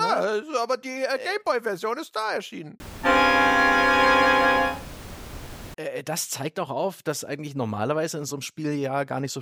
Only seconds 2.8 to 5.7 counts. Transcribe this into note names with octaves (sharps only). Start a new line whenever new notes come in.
G2 C#3 F3 C4 C#4 G#5